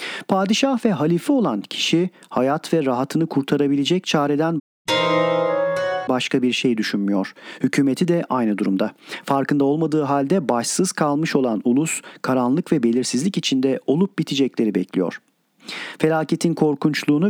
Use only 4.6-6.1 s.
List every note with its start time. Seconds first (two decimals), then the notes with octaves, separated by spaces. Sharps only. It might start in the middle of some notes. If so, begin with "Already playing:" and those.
4.88 E3 D#4 A#4 C5
5.48 C#5
5.76 F#4